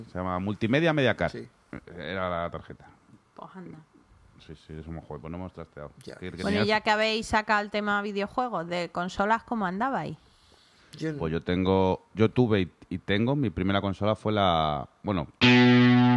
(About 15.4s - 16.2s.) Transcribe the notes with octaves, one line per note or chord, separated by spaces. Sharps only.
B2